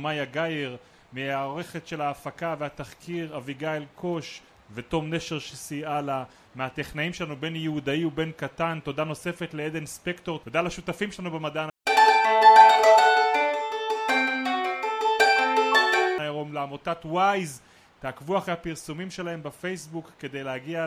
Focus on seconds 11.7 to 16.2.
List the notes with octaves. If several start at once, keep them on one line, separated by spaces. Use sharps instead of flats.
A4 G5
A5
A4 G5
A3
A4 A5
G5
A3
F#5
A4 E5
A4 F#5
A4
D4
A4
A4
A4
C4 G5
C4
F#4
C4
A4
A4
A4 G5
C4
A4
F#4 A5
F#4 G5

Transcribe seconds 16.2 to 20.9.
העירום, לעמותת וויז תעקבו אחרי הפרסומים שלהם בפייסבוק כדי להגיע